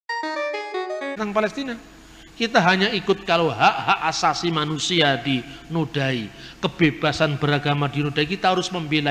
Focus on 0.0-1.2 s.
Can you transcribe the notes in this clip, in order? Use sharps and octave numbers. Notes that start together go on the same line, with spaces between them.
A#5
D#4
D5
G#4
F#4
D#5
C#4